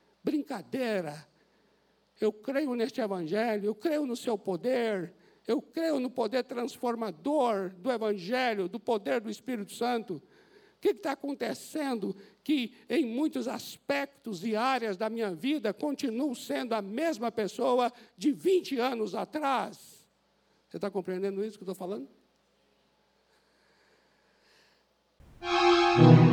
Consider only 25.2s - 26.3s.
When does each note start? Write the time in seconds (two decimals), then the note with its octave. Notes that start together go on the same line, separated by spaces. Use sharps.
25.40 F4 G5 G#5 C#6 D#6 E6
25.94 B2 D#3 E3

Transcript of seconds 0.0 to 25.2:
Brincadeira. Eu creio neste Evangelho, eu creio no seu poder, eu creio no poder transformador do Evangelho, do poder do Espírito Santo. O que está acontecendo que, em muitos aspectos e áreas da minha vida, continuo sendo a mesma pessoa de 20 anos atrás? Você está compreendendo isso que eu estou falando?